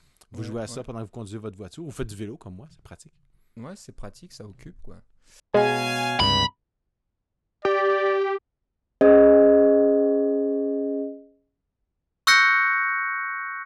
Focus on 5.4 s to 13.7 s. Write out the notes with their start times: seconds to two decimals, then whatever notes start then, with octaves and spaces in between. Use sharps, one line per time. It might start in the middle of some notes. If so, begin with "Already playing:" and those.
5.54 B2 G#3 C#5 F5 G#5
6.20 C#2 G2 C3 B5
7.65 G4 D5
9.01 C#4 G#4 C5 D#5
12.27 C#6 E6 F#6 G6 A#6 C#7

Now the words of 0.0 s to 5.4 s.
Vous jouez à ça pendant que vous conduisez votre voiture, ou vous faites du vélo comme moi, c'est pratique. Ouais, c'est pratique, ça occupe quoi.